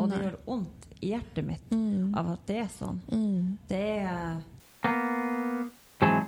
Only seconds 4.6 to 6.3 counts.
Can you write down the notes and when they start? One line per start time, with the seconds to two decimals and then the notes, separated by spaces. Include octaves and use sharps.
4.84 A#3 B3
6.02 G#2 E3 F#3 C4 G#4 A5